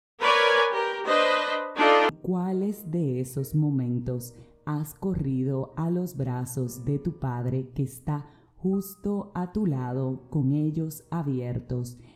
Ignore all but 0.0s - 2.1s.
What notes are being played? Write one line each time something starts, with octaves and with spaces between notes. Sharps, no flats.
A#4 B4 C#5 D5 G#5
G4 A#4
D4 B4 C5 D#5
D4 D#4 F4 A4 D5 D#5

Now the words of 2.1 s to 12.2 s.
cuáles de esos momentos has corrido a los brazos de tu Padre que está justo a tu lado con ellos abiertos,